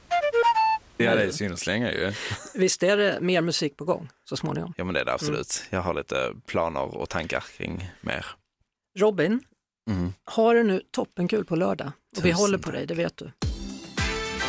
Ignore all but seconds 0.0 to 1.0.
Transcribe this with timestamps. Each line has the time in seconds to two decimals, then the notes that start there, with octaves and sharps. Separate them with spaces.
0.11 F5
0.22 D5
0.33 A#4
0.44 A#5
0.55 A5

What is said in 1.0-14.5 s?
Ja, det är synd att slänga ju. Visst är det mer musik på gång så småningom? Ja, men det är det absolut. Mm. Jag har lite planer och tankar kring mer. Robin, mm. har du nu toppenkul på lördag? Och vi håller på dig, det vet du.